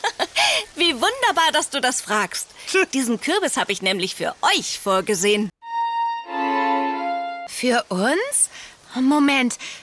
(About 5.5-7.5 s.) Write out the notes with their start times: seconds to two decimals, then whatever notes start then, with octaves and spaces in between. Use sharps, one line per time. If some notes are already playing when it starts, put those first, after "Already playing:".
5.66 A#5
6.28 C#4 F4 G#4 A4 A5 B5
6.95 F5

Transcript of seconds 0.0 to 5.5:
Wie wunderbar, dass du das fragst. Diesen Kürbis habe ich nämlich für euch vorgesehen.